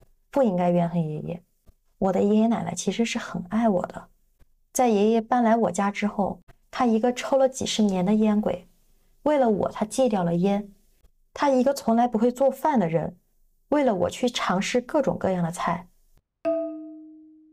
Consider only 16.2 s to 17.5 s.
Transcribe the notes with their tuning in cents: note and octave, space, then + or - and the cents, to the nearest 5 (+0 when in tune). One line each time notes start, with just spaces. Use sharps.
D#4 +0 E5 +0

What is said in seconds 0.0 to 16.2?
不应该怨恨爷爷。我的爷爷奶奶其实是很爱我的。在爷爷搬来我家之后，他一个抽了几十年的烟鬼，为了我，他戒掉了烟。他一个从来不会做饭的人，为了我去尝试各种各样的菜。